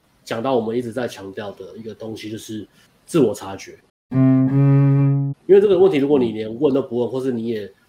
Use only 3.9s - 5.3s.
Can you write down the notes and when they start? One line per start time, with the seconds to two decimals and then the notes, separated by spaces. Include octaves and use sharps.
4.13 C3
4.50 C#3